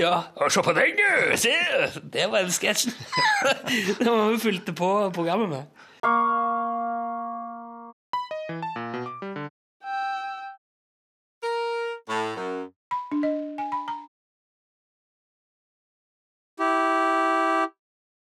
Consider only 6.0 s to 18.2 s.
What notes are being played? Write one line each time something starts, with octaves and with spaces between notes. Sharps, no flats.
A#3 F5 C#6
B5
D#5
E3
A5
A#2
B2
D6
G3
D3
G5 E6
A#4
A2
F#2
B5
D4
D#5
G#5
B5
A#5
E4 G4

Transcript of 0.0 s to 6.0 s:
Ja, og se på den, du! Se! Det var den sketsjen. det var vi fulgte på programmet med.